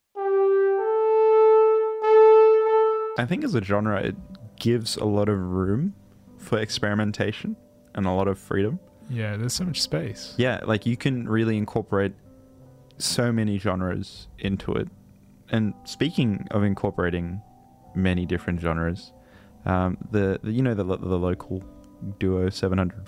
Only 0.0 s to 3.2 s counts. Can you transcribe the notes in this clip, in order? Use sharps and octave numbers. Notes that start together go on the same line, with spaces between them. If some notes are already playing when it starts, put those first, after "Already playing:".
G4
A4
A4
A4